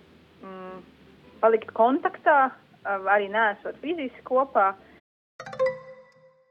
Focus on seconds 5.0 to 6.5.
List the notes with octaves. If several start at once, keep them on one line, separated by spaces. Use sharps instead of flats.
D#5
G5
D5
C5
B5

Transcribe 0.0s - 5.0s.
mm, palikt kontaktā, arī nesot fiziski kopā,